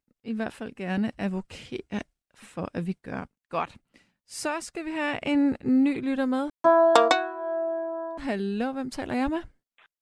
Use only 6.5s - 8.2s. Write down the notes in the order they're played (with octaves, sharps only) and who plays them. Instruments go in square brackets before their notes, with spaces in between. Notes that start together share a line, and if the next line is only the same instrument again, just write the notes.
[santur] E4
[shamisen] A#3
F#4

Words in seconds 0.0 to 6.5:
i hvert fald gerne advokere for, at vi gør. Godt. Så skal vi have en ny lytter med.